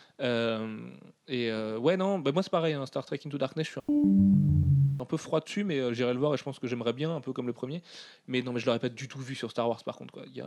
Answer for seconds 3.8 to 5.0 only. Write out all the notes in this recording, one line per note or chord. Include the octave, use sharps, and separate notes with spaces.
D4
G3
G2
D3
F2
C#3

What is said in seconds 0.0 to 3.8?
Euh, et euh, ouais, non, bah moi c'est pareil, hein, Star Trek Into Darkness, je suis